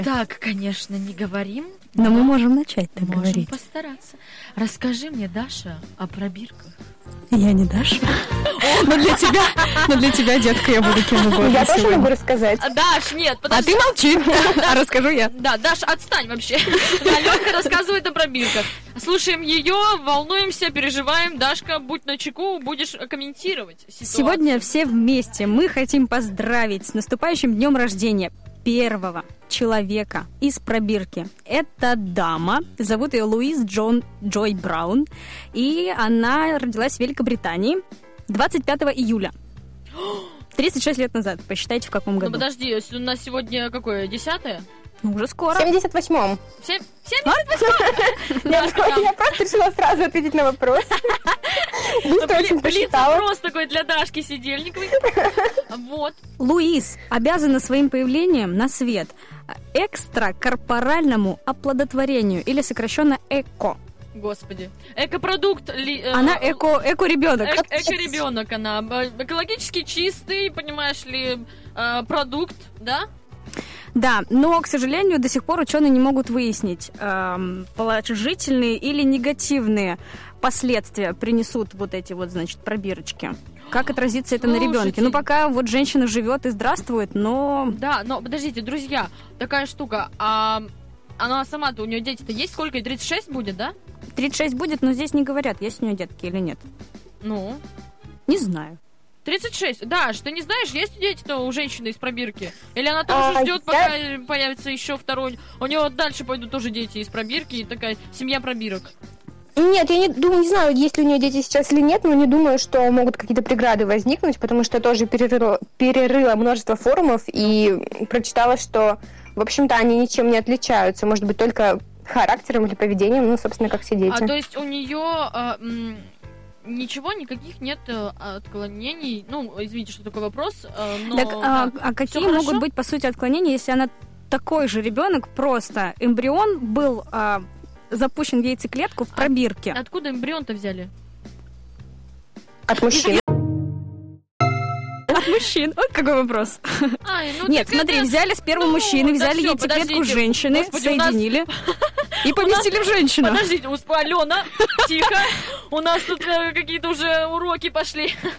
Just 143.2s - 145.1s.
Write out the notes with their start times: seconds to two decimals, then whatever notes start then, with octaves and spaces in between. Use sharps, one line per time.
143.28 G2 A#2 D3 D#4
144.40 A2 C3 F5 E6 C7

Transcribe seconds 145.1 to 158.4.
От мужчин. Вот какой вопрос. Ай, ну Нет, смотри, это- взяли сперму ну, мужчины, да взяли всё, яйцеклетку женщины, Господи, у нас- соединили и поместили в женщину. Подождите, усп- Алена, тихо. У нас тут э, какие-то уже уроки пошли.